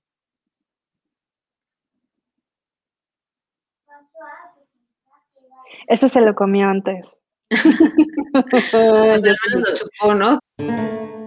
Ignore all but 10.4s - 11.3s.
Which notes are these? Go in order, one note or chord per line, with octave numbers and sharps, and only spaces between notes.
D3
A#3
A3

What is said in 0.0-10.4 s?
Eso se lo comió antes. Los lo chupó, ¿no?